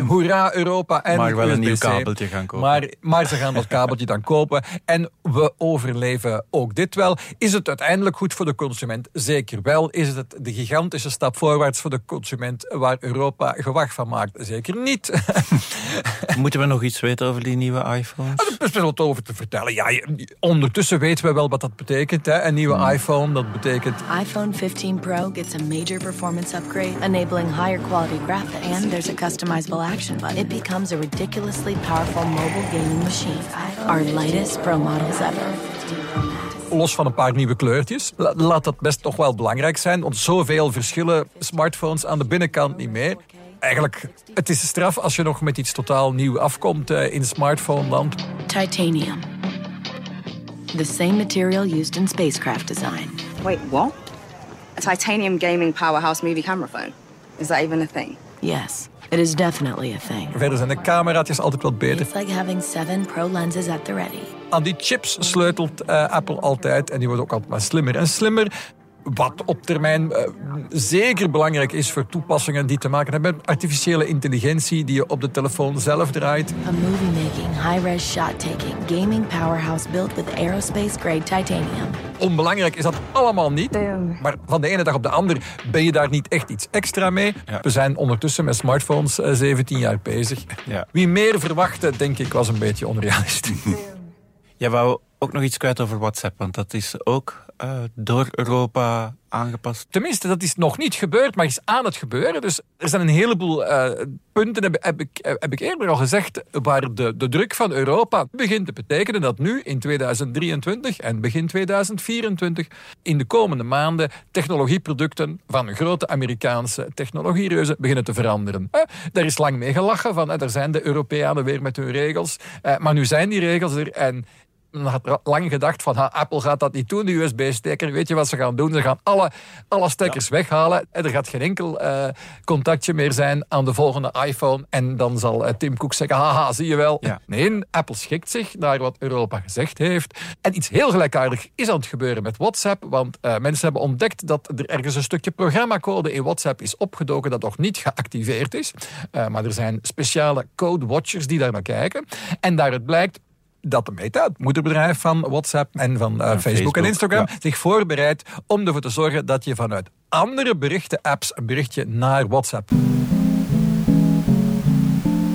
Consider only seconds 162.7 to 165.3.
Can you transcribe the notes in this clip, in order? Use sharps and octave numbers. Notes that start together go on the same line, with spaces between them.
C3 D#3 G3 B3
F3 G#3 C4
C#3 E3 A3
E3 G#3 C#4
C#3 F#3 A3
D3 F3 G#3 C4
F3 A3 D4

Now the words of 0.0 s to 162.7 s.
Hoera Europa en Maar wel een nieuw kabeltje gaan kopen. Maar, maar ze gaan dat kabeltje dan kopen. En we overleven ook dit wel. Is het uiteindelijk goed voor de consument? Zeker wel. Is het de gigantische stap voorwaarts voor de consument waar Europa gewacht van maakt? Zeker niet. Moeten we nog iets weten over die nieuwe iPhones? Er is wel wat over te vertellen. Ja, ondertussen weten we wel wat dat betekent. Hè. Een nieuwe hmm. iPhone, dat betekent... iPhone 15 Pro gets a major performance upgrade, enabling higher quality graphics. And there's a customizable action button. It becomes a ridiculously powerful mobile gaming machine. Our lightest Pro models ever. Los van een paar nieuwe kleurtjes. Laat dat best toch wel belangrijk zijn. Want zoveel verschillen smartphones aan de binnenkant niet meer. Eigenlijk, het is straf als je nog met iets totaal nieuw afkomt uh, in smartphone-land. Titanium. The same material used in spacecraft design. Wait, what? A titanium gaming powerhouse movie camera phone. Is that even a thing? Yes, it is definitely a thing. Verder zijn de cameraatjes altijd wat beter. It's like having seven pro lenses at the ready. Aan die chips sleutelt eh, Apple altijd en die wordt ook altijd maar slimmer en slimmer. Wat op termijn uh, zeker belangrijk is voor toepassingen die te maken hebben met artificiële intelligentie die je op de telefoon zelf draait. A movie-making, high-res shot-taking, gaming powerhouse built with aerospace-grade titanium. Onbelangrijk is dat allemaal niet. Maar van de ene dag op de andere ben je daar niet echt iets extra mee. Ja. We zijn ondertussen met smartphones uh, 17 jaar bezig. Ja. Wie meer verwachtte, denk ik, was een beetje onrealistisch. Jij wou ook nog iets kwijt over WhatsApp, want dat is ook uh, door Europa aangepast. Tenminste, dat is nog niet gebeurd, maar is aan het gebeuren. Dus er zijn een heleboel uh, punten, heb, heb, ik, heb ik eerder al gezegd, waar de, de druk van Europa begint te betekenen dat nu in 2023 en begin 2024 in de komende maanden technologieproducten van grote Amerikaanse technologiereuzen beginnen te veranderen. Eh, daar is lang mee gelachen van, eh, daar zijn de Europeanen weer met hun regels. Eh, maar nu zijn die regels er en men had lang gedacht van ha, Apple gaat dat niet doen, de USB-stekker. Weet je wat ze gaan doen? Ze gaan alle, alle stekkers ja. weghalen. En er gaat geen enkel uh, contactje meer zijn aan de volgende iPhone. En dan zal uh, Tim Cook zeggen, haha, zie je wel. Ja. Nee, Apple schikt zich naar wat Europa gezegd heeft. En iets heel gelijkaardig is aan het gebeuren met WhatsApp. Want uh, mensen hebben ontdekt dat er ergens een stukje programmacode in WhatsApp is opgedoken dat nog niet geactiveerd is. maar er zijn speciale code watchers die daar naar kijken. En daaruit blijkt dat de Meta, het moederbedrijf van WhatsApp en van uh, Facebook, Facebook, en Instagram, ja. zich voorbereidt om ervoor te zorgen dat je vanuit andere berichten-apps een berichtje naar WhatsApp